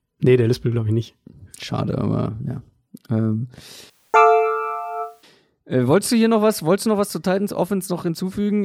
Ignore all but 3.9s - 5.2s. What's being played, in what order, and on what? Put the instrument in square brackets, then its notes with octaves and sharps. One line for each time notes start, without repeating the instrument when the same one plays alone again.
[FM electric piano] A4 F5 D6 E6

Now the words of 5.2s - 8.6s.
äh, wolltest du hier noch was, wolltest du noch was zu Titans Offense noch hinzufügen?